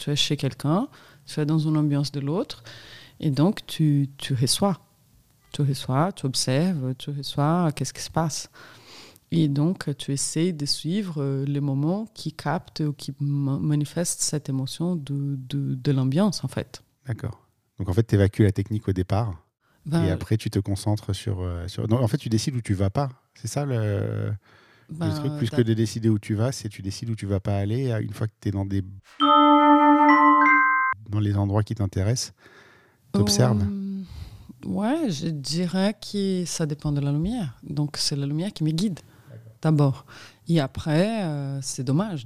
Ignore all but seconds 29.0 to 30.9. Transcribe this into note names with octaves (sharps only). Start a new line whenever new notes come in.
D4 D#6 E6 G7
C6 B6
G6 C7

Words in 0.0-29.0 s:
Tu es chez quelqu'un, tu es dans une ambiance de l'autre, et donc tu, tu reçois tu reçois, tu observes, tu reçois, qu'est-ce qui se passe. Et donc, tu essaies de suivre euh, les moments qui captent ou qui manifestent cette émotion de, de, de l'ambiance, en fait. D'accord. Donc, en fait, tu évacues la technique au départ. Ben, et après, tu te concentres sur. Euh, sur... en fait, tu décides où tu vas pas. C'est ça le, ben, truc. Plus que de décider où tu vas, c'est tu décides où tu vas pas aller. Une fois que tu es dans, des,